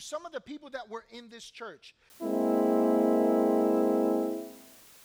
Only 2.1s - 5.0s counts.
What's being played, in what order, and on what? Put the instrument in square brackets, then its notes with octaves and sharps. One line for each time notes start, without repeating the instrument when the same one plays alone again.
[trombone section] G#3 A#3 C4 E4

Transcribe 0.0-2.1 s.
Some of the people that were in this church.